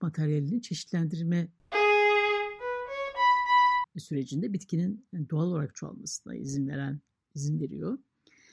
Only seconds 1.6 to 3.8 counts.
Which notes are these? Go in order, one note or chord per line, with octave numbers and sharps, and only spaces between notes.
G#4
B4
C#5
B5
B5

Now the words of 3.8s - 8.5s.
sürecinde bitkinin doğal olarak çoğalmasına izin veren izin veriyor.